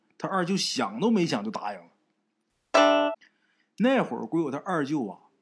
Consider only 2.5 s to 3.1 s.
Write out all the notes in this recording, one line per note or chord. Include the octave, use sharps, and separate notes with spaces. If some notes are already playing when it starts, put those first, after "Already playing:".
D3 G3 D4 E5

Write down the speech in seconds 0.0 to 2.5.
他二舅想都没想就答应了。